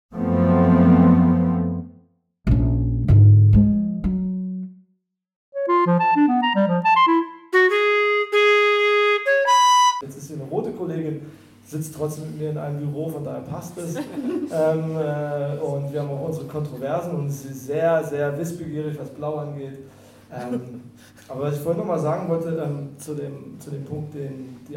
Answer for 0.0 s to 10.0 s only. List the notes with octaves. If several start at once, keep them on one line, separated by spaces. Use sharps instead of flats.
F#2 F3 A3 B3 C4
A#1 C#4
G#2 D3
F3 G#3
F#3
C#5
F4
F3
A5
D4
B3
A#5
G3
F3
A5
C6
E4
F#4
G#4
G#4
C#5
B5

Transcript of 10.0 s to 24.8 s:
Jetzt ist sie eine rote Kollegin, sitzt trotzdem mit mir in einem Büro, von daher passt es. ähm, äh, und wir haben auch unsere Kontroversen und sie ist sehr, sehr wissbegierig, was Blau angeht. Ähm, aber was ich vorhin nochmal sagen wollte, ähm, zu, dem, zu dem Punkt, den die